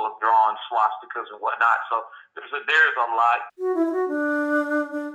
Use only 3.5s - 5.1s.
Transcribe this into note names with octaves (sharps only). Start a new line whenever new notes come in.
F#4
E4
E4
F#4
D4
D4